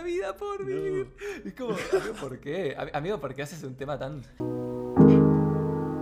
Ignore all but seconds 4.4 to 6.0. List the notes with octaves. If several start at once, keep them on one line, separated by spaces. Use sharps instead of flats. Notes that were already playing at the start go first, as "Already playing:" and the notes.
Already playing: B2 B3 D#4
F2 D#3 G#3